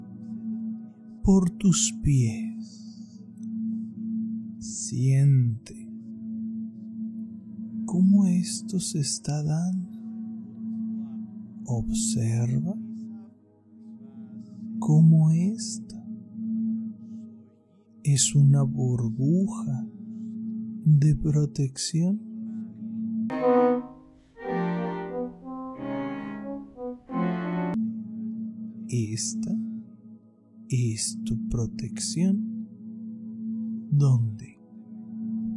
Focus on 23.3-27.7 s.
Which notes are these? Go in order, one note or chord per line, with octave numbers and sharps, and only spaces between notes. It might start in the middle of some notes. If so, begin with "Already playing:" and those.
Already playing: D#3 C4 D#4
B3
F3 A3 B3 D4 G4 A#4
A#3
B3
C4
C3 D#3 G#3 C#4
C#4
B3
F3 A3 C4 C#4 F#4
D4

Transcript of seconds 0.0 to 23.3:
por tus pies Siente cómo esto se está dando. Observa cómo esta es una burbuja de protección.